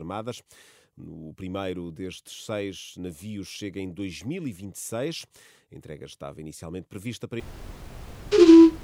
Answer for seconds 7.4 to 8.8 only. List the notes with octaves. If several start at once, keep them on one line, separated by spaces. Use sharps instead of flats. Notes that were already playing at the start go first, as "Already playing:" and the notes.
G#4
F4
E4